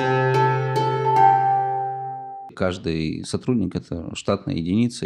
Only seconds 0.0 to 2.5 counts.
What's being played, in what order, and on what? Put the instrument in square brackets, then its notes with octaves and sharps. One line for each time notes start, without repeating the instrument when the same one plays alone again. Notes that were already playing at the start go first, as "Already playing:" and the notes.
Already playing: [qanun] C3 [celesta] A5
[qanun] A4
A4
[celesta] A5
[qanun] G4 [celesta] G5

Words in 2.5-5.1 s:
каждый сотрудник– это штатная единица,